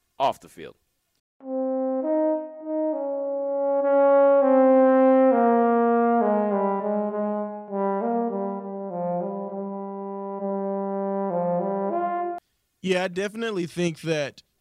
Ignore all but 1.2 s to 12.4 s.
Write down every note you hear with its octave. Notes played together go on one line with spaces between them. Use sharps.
C4
D#4
D#4
C#4
C#4
C4
A#3
G#3
G3
G#3
G#3
G3
A#3
G3
G3
F3
G3
G3
G3
F3
G3
F4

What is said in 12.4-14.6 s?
Yeah, I definitely think that